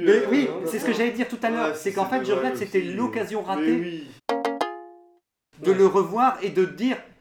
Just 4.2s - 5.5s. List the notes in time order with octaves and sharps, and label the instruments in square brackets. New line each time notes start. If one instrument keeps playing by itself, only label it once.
[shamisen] A#3 C#4
A#3 C#4
F4 G#4